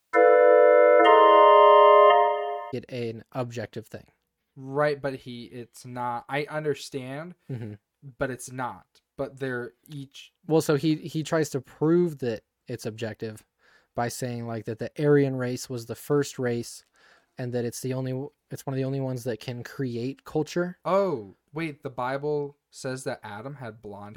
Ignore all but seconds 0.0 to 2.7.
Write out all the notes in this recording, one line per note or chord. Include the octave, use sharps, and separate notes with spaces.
E4 A4 B4 D5 F5
G#4 D5 D#5 F5 A#5 C6